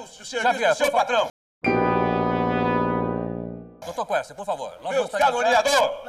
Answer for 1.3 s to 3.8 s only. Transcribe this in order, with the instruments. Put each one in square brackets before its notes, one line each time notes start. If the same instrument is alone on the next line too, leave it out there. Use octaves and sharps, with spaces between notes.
[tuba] A#1 [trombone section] D#2 B3 [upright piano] B2 G4 D7